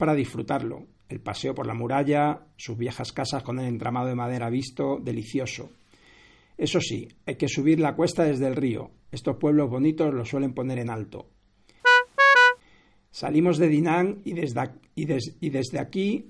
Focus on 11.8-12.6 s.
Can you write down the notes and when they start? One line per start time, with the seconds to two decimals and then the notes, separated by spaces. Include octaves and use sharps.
11.86 B4
12.19 C#5
12.35 B4